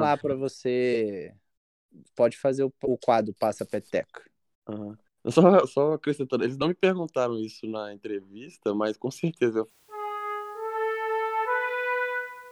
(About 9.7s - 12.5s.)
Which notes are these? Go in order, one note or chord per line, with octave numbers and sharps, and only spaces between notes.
G#4
A4
B4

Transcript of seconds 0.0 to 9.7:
lá para você. Pode fazer o, o quadro Passa Peteca. Uhum. Só, só acrescentando, eles não me perguntaram isso na entrevista, mas com certeza eu ia